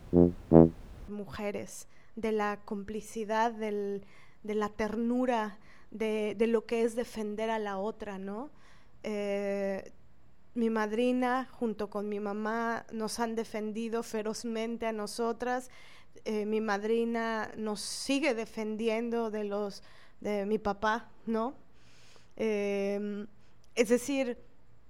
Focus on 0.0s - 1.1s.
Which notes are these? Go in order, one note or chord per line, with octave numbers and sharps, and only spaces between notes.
F2
E2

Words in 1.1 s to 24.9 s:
mujeres, de la complicidad, de la ternura, de, lo que es defender a la otra, ¿no? Eh, mi madrina junto con mi mamá nos han defendido ferozmente a nosotras. Eh, mi madrina nos sigue defendiendo de los de mi papá, ¿no? Em, es decir,